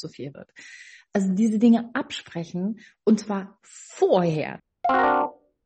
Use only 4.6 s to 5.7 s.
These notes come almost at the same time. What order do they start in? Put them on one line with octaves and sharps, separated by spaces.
F5 C4 F#4 A#4 D4